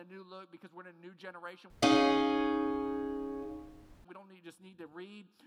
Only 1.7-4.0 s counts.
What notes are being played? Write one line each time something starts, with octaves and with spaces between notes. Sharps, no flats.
C#4 D#4 G#4 F5